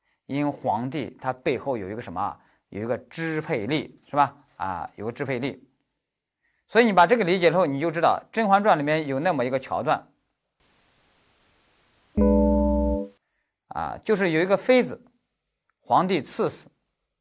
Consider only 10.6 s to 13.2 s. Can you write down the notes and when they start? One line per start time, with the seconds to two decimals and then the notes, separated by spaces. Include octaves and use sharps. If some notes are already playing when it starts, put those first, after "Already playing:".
12.17 B1 G#3 D4 B4